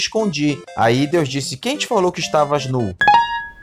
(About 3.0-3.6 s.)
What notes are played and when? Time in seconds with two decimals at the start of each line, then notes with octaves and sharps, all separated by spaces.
3.01 G#6
3.08 G#5
3.14 A#5